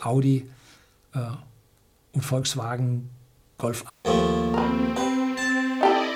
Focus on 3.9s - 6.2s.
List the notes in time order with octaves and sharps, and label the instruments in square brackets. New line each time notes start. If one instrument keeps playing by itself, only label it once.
[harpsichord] D#2 F3 A3
[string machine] C4 [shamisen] A#4 B4
[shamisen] G4 [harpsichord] B4
[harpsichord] A5
[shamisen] D#4 G4 A4 [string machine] E4 D5 D#5